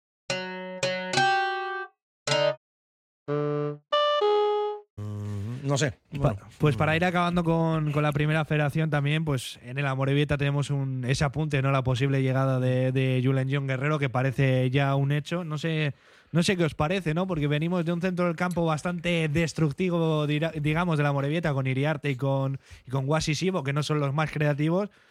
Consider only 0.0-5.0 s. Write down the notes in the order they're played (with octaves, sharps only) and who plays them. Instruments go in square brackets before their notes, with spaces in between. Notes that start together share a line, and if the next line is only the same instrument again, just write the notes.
[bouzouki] F#3
F#3
F#4 G4
D3 D#4
[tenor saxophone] D3
D5
G#4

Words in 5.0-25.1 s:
mm, no sé. Pa- Pues para ir acabando con, con la primera federación también, pues en el Amorebieta tenemos un, ese apunte, ¿no? La posible llegada de, de Julen John Guerrero, que parece ya un hecho. No sé, no sé qué os parece, ¿no? Porque venimos de un centro del campo bastante destructivo, digamos, de la Amorebieta, con Iriarte y con, y con que no son los más creativos.